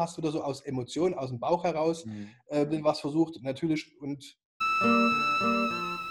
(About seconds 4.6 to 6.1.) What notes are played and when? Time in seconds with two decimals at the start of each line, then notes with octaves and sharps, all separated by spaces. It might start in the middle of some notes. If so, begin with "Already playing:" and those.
Already playing: E6
4.81 G3 A#3
5.11 D3
5.41 G3 A#3
5.70 F3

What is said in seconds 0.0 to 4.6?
hast du da so aus Emotionen, aus dem Bauch heraus mhm. äh, was versucht, natürlich, und